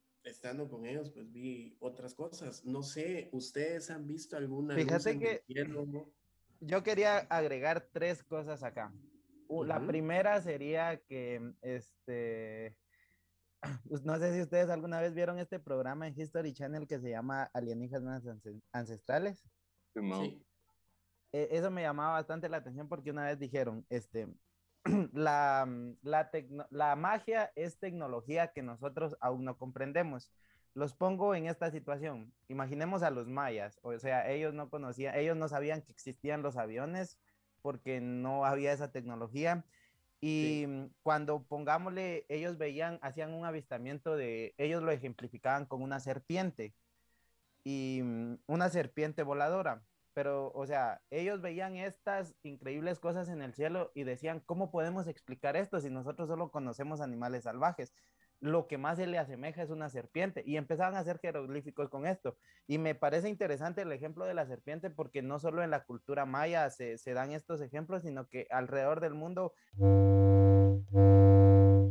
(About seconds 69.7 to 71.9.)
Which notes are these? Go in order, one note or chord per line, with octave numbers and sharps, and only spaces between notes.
G2
G2